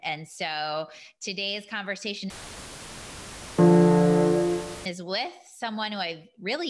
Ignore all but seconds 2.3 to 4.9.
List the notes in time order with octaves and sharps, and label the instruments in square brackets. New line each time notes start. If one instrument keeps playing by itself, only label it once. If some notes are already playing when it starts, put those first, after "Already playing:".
[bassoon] D3 [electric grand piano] F3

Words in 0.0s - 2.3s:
And so today's conversation